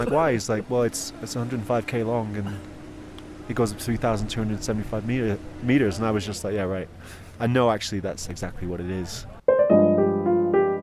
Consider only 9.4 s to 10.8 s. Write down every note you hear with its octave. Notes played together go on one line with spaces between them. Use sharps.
C5
D5
G2 F3 G#3 D#5
G4
F4
G4